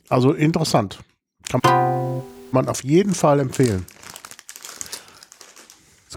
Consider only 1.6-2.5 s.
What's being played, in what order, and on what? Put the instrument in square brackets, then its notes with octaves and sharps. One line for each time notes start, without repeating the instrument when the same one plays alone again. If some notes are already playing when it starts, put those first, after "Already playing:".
[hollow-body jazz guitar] C3 F4 C6 [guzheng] B3 G4